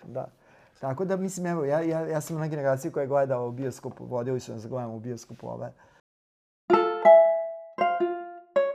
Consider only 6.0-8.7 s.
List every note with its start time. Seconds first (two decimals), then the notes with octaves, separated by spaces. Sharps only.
6.70 F4 A4
7.05 E5 G#5
7.78 C5 F5
8.00 F4
8.56 C#5